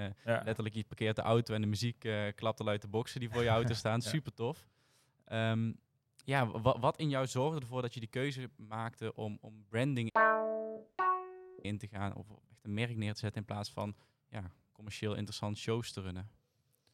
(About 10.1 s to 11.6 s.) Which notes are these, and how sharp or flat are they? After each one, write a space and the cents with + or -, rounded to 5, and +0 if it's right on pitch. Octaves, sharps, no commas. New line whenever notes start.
A3 +0 D#4 -15
F#4 +0 A#5 +0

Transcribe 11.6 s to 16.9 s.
in te gaan of echt een merk neer te zetten in plaats van ja, commercieel interessant shows te runnen?